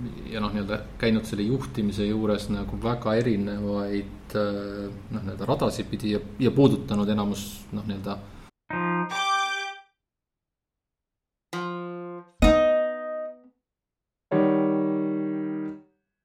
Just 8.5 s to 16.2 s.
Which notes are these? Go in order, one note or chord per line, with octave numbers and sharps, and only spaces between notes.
F3 D#4
G4 D6 G6
F3
B3 D#4 D#5
D#3 G3 C#5 F#5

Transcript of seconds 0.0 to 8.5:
ja noh, nii-öelda käinud selle juhtimise juures nagu väga erinevaid äh, noh, nii-öelda radasid pidi ja, ja puudutanud enamus noh, nii-öelda